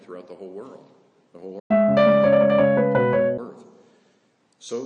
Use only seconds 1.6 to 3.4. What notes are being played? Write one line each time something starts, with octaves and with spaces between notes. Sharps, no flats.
G#3 E5
C#3
D5
G#3
C#3 C#5
D5
G#3 C#5
D5
C#3 C#5
G#3 B4
B2 B4
B2 C#5